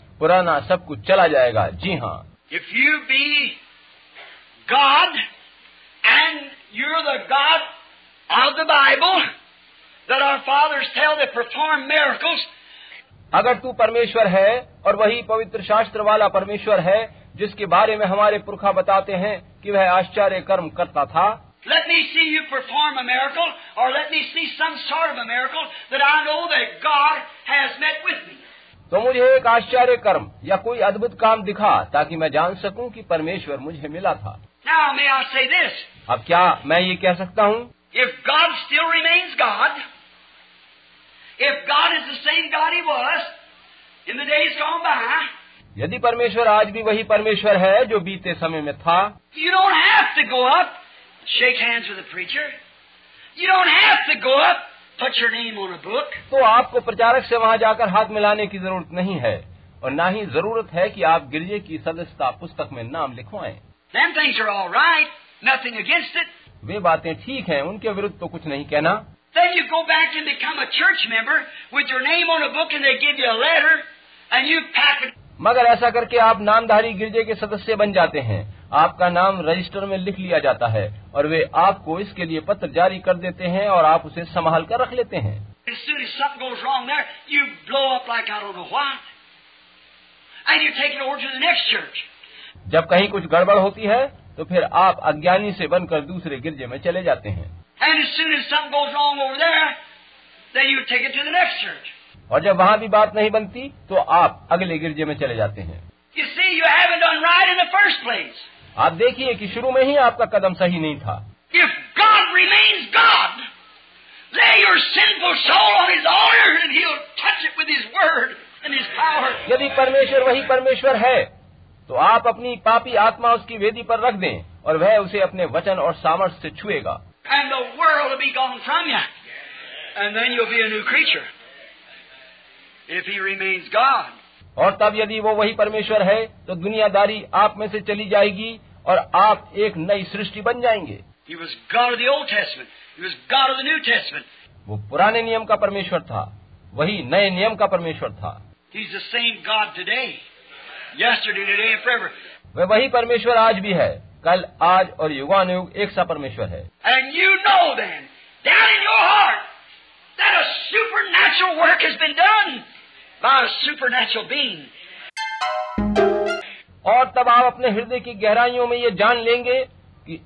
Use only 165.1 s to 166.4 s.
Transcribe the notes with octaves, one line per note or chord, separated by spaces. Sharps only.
A5 G6 C7
D#5 F#5 B5 C6 E6
A1 G#3
F4 G4 G#4 D#5 E5 G5
E5 F5 F6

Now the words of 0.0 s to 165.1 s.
पुराना सब कुछ चला जाएगा। जी हाँ। If you be God and you're the God of the Bible that our fathers tell that perform miracles. अगर तू परमेश्वर है और वही पवित्र शास्त्र वाला परमेश्वर है जिसके बारे में हमारे पुरखा बताते हैं कि वह आश्चर्य कर्म करता था। Let see you perform a miracle तो मुझे एक आश्चर्य कर्म या कोई अद्भुत काम दिखा ताकि मैं जान सकूँ कि परमेश्वर मुझे मिला था। Now, may I say this? अब क्या मैं ये कह सकता हूँ If God still remains God, if God is the same God He was in the days gone by, यदि परमेश्वर आज भी वही परमेश्वर है जो बीते समय में था you don't have to go up, shake hands with a preacher. You don't have to go up, put your name on a book. तो आपको प्रचारक से वहाँ जाकर हाथ मिलाने की ज़रूरत नहीं है और न ही ज़रूरत है कि आप गिरजे की सदस्यता पुस्तक में नाम लिखवाएँ Them things are all right, nothing against it. वे बातें ठीक हैं उनके विरुद्ध तो कुछ नहीं कहना Then you go back and become a church member with your name on a book and they give you a letter and you pack it. मगर ऐसा करके आप नामधारी गिरजे के सदस्य बन जाते हैं आपका नाम रजिस्टर में लिख लिया जाता है और वे आपको इसके लिए पत्र जारी कर देते हैं और आप उसे संभाल कर रख लेते हैं As जब कहीं कुछ गड़बड़ होती है तो फिर आप अज्ञानी से बनकर दूसरे गिरजे में चले जाते हैं। और जब वहाँ भी बात नहीं बनती तो आप अगले गिरजे में चले जाते हैं। You see, आप देखिए कि शुरू में ही आपका कदम सही नहीं था। यदि परमेश्वर वही परमेश्वर है तो आप अपनी पापी आत्मा उसकी वेदी पर रख दें और वह उसे अपने वचन और सामर्थ्य से छुएगा। और तब यदि वो वही परमेश्वर है तो दुनियादारी आप में से चली जाएगी और आप एक नई सृष्टि बन जाएँगे। वो पुराने नियम का परमेश्वर था वही नए नियम का परमेश्वर था। वह वही परमेश्वर आज भी है। कल आज और युगानुयुग एक सा परमेश्वर है। एंड यू नो इन